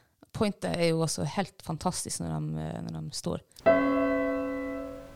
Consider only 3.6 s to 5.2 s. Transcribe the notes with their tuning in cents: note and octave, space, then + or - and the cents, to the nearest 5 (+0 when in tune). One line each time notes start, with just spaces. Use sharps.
C#4 +0 C5 -45 E5 +0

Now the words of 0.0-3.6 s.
Pointer er jo også helt fantastisk når de, når de står.